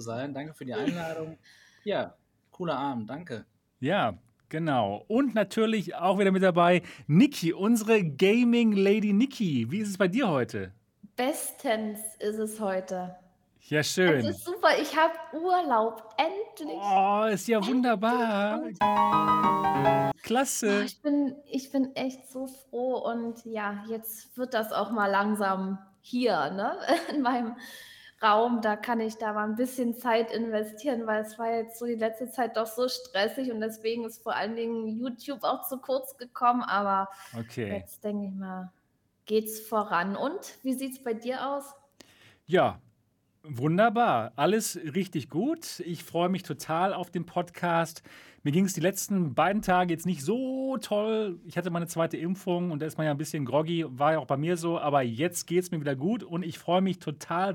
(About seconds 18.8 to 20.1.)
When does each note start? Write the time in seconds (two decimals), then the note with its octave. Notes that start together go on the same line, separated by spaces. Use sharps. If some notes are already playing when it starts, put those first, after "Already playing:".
18.81 G#3 G#5 B5
18.96 A#5 C#6
19.12 D#3 B5 D#6
19.28 B5 D#6
19.43 G3 A#5 C#6
19.64 G5 A#5
19.75 C#3
19.85 E5 G#5